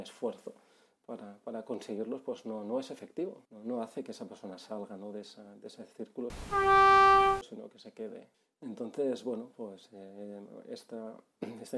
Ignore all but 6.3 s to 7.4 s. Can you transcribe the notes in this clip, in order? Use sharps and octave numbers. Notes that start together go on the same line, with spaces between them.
G4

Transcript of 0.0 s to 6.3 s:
esfuerzo para, conseguirlos, pues no, no es efectivo, no, no hace que esa persona salga ¿no? de, esa, de ese círculo,